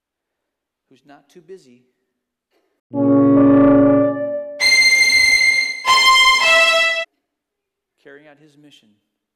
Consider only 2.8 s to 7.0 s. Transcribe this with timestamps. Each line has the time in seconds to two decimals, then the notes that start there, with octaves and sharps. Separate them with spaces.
2.93 A#2 C#3 C#4
3.36 D5
4.61 C7
5.86 C6
6.42 E5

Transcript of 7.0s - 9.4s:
carrying out his mission